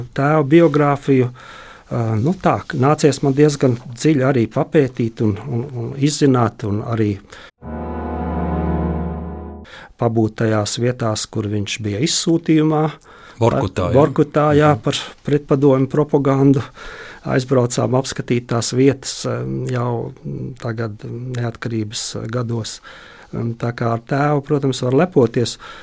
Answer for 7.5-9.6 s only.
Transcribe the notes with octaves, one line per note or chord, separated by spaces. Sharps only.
D#2 F3 G#3 B3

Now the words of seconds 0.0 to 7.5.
tēva biogrāfiju nu, tā, nācies man diezgan dziļi arī papētīt un, un, un izzināt, un arī